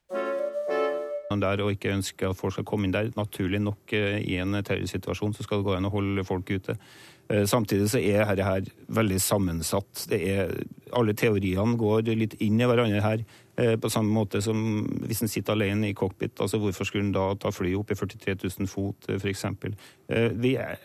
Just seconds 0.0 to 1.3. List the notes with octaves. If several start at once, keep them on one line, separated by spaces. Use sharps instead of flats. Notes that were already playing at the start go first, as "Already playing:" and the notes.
F#3 A3 C#4 F4 A4 C#5
C#5
D5
D5
F#3 A3 C#4 F4 A4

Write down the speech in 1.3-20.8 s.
noen der og ikke ønsker at folk skal komme inn der. Naturlig nok eh, i en terrorsituasjon så skal det gå an å holde folk ute. Eh, samtidig så er dette her veldig sammensatt. Er, alle teoriene går litt inn i hverandre her. Eh, på samme måte som hvis en sitter alene i cockpit. altså Hvorfor skulle en da ta flyet opp i 43 000 fot, eh, f.eks. Vi,